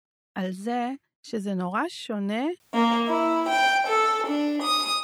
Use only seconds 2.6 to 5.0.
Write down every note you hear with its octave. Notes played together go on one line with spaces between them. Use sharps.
A#3
E4
G5
A4
D4
D#6